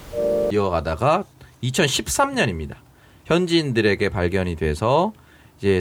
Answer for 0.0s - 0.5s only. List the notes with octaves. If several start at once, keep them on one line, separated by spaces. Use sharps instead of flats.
G2 F3 A3 A#4 D5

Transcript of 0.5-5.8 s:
이어가다가 2013년입니다. 현지인들에게 발견이 돼서 이제